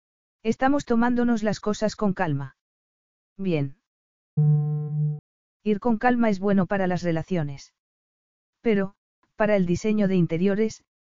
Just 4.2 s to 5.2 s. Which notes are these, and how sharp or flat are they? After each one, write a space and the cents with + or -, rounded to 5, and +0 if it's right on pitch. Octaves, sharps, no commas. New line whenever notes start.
D3 +35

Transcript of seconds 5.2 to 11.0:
Ir con calma es bueno para las relaciones. Pero, para el diseño de interiores,